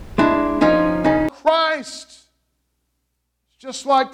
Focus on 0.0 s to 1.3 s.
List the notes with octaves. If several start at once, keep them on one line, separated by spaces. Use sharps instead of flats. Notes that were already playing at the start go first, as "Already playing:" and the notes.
G#3 D4 E4
F3 C#4 D#4
C#3 C#4 D#4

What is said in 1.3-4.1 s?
Christ. Just like